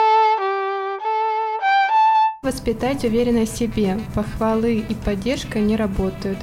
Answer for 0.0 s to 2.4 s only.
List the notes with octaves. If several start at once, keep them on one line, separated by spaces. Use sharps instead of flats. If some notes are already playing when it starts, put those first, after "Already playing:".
Already playing: A4
G4
A4
G5
A5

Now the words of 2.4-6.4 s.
воспитать уверенность в себе? Похвалы и поддержка не работают.